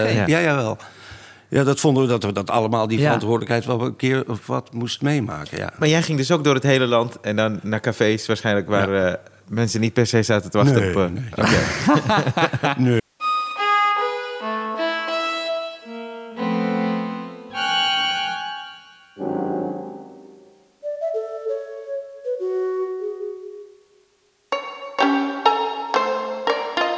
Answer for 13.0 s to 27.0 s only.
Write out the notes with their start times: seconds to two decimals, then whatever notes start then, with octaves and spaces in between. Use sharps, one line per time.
13.22 D#6
13.58 G#4
13.99 B4
14.42 A3
14.76 E4
15.10 E5
15.84 A#3
16.34 F3 A3 B3 C4
17.53 G5 G#5 C#6 F6 F#6
19.17 G#1 G2 F#3 C#4 G4
20.83 D5
21.01 E5
21.14 A4
21.49 C#5
22.25 B4
22.40 F#4
23.01 G#4
24.52 C#5
24.99 C#4 G4 C#5
25.45 A4 G#5 A#5
25.94 A3 C5
26.47 A#4 D5
26.77 F4 D#5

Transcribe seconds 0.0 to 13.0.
Ja. ja. jawel. Ja, dat vonden we dat we dat allemaal die Ja. verantwoordelijkheid wel een keer of wat moest meemaken. Ja. Maar jij ging dus ook door het hele land en dan naar cafés waarschijnlijk waar eh, mensen niet per se zaten te wachten Nee, op... eh, nee.